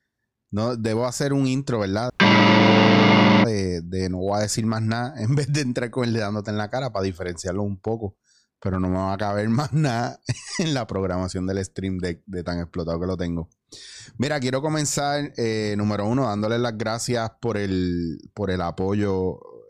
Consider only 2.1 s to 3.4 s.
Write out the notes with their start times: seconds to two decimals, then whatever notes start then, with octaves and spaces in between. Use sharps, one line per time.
2.21 A2 G3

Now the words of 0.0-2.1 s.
No, debo hacer un intro, ¿verdad?